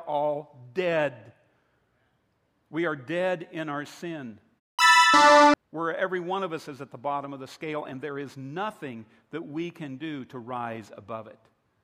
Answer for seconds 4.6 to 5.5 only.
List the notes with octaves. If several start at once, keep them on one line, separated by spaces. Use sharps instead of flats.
B5 E6 A6
D4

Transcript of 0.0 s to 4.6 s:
all dead. We are dead in our sin,